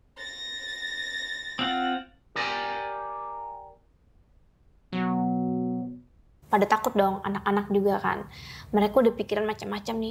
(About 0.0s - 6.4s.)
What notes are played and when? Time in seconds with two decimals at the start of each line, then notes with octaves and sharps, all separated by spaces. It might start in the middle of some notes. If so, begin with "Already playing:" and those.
0.18 A6 A#6
1.59 C4 F4 F#5
2.35 G4 A#4 D5 G#5
4.92 B2 F#3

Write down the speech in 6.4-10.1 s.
Pada takut dong anak-anak juga kan. Mereka udah pikiran macam-macam nih.